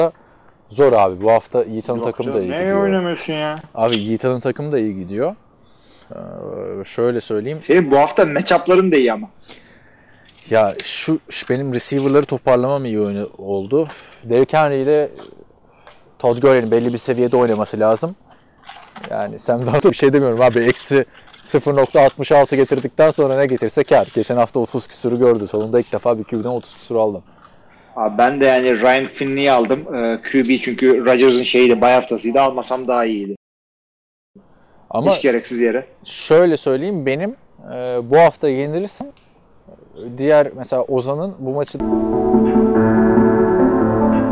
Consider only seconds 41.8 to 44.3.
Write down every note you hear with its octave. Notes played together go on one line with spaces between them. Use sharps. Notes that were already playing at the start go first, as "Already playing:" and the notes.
Already playing: B2 A3 E4
E4
B2
A3
A3
A2
F#3
A3
F#3
C4
A2
D4